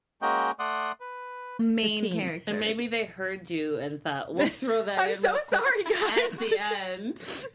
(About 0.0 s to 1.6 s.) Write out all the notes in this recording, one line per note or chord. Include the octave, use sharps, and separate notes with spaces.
G#3 A#3 C#4 F#4 D#5 G5
A3 D5 F#5 C6 D#6
B4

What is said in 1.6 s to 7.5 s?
main team. characters. And maybe they heard you and thought, we'll throw that I'm in so sorry, guys. at the end.